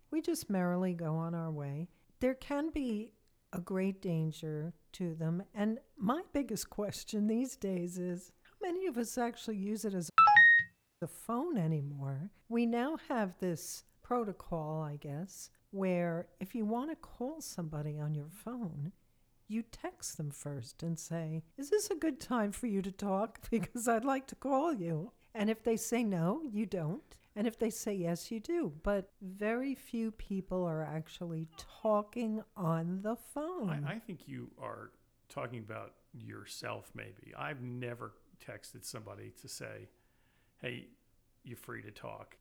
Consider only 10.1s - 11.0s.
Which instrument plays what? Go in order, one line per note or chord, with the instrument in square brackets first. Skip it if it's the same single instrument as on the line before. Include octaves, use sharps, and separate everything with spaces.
[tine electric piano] E6
G#5
A#6